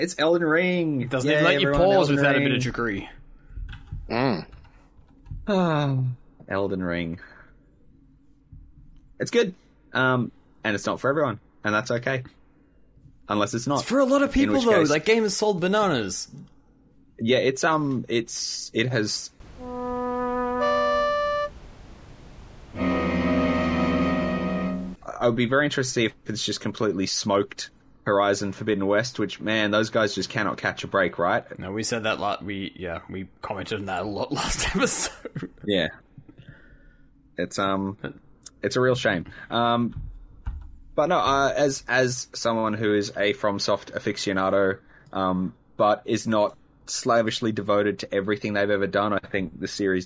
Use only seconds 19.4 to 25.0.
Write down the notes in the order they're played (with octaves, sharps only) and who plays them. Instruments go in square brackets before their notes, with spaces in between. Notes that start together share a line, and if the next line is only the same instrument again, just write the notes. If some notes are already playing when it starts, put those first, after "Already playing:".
[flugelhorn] B3
[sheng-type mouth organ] D5
[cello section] E2 F3 F#3 B3 C4 D#5